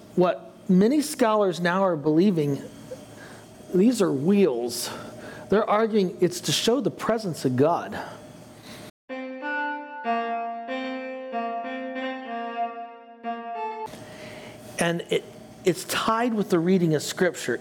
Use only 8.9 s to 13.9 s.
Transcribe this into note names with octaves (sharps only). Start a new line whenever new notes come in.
C4
D4
A#3
C4
A#3
C4
C4
A#3
A#3
A4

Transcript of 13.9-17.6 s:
And it, it's tied with the reading of Scripture.